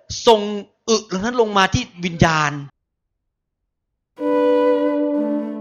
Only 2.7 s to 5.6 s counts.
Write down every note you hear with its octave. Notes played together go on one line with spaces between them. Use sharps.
D4 B4
A3